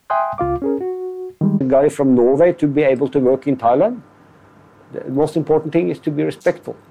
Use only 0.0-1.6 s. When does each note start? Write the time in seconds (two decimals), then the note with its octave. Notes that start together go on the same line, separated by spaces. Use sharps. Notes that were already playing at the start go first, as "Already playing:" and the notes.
0.10 E5 G5 G#5 C6 D#6 F#6
0.38 C#2 F4 F5 D6
0.62 C#4 G#4 A#4
0.81 F#4
1.41 D#3 G3 G#3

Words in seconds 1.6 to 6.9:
guy from Norway to be able to work in Thailand. The most important thing is to be respectful